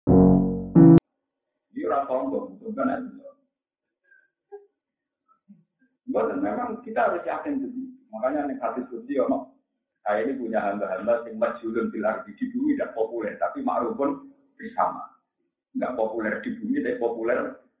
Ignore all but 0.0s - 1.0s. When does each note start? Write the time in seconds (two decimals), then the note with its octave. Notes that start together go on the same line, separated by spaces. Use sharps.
0.07 F#1 F#2 C#3
0.75 C#3 E3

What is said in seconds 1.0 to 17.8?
Dia orang sombong, bukan ya. Bukan, memang kita harus yakin itu. Makanya nih hadis suci ono. Saya ini punya hamba-hamba yang majulun bilar di bumi tidak populer, tapi ma'rufun bersama. Enggak populer di bumi, tapi populer